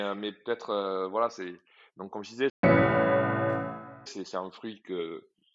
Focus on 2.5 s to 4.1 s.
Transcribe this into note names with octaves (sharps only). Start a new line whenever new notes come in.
C2 A2 E3 C#4 B6 C#7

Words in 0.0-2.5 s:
euh, mais peut-être, euh, voilà, c'est, donc comme je disais,